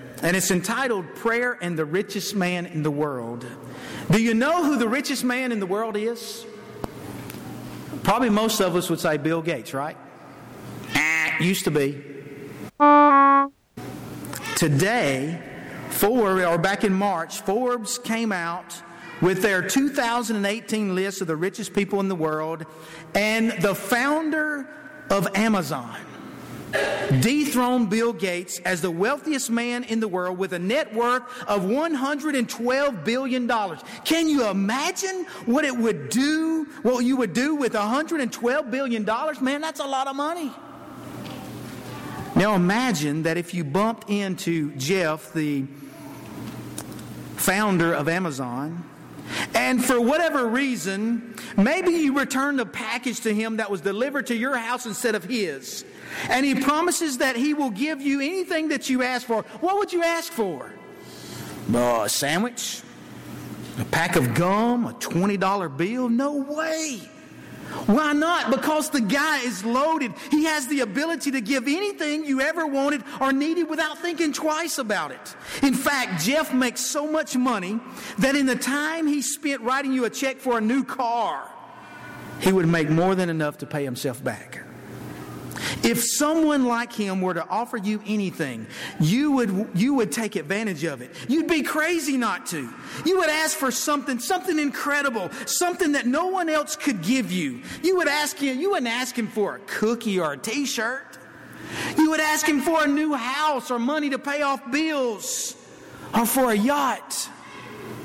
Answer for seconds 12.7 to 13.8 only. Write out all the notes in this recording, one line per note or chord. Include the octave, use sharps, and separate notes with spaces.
D4
C#4